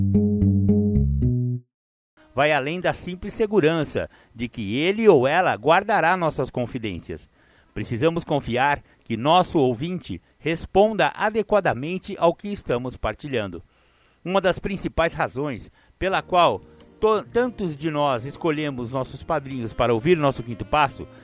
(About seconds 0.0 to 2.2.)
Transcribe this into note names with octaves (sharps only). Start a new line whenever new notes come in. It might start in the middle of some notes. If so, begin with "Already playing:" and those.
Already playing: G2
G#3
G2
G#3
C#2
B2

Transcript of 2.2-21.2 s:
vai além da simples segurança de que ele ou ela guardará nossas confidências. Precisamos confiar que nosso ouvinte responda adequadamente ao que estamos partilhando. Uma das principais razões pela qual tantos de nós escolhemos nossos padrinhos para ouvir nosso quinto passo